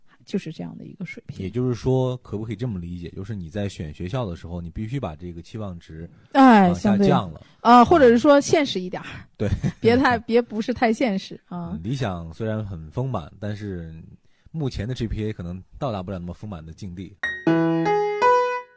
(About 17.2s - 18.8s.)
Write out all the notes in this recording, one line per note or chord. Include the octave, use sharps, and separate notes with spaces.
A#6
E3
G#4
B4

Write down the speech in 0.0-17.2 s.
就是这样的一个水平。也就是说，可不可以这么理解？就是你在选学校的时候，你必须把这个期望值哎，往下降了。啊，或者是说现实一点儿，对，别太别不是太现实啊嗯。理想虽然很丰满，但是 目前的 GPA 可能到达不了那么丰满的境地。